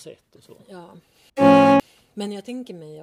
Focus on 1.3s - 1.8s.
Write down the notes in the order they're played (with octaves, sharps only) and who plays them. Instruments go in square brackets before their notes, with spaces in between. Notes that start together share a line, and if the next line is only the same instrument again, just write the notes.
[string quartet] A2 F3 C#4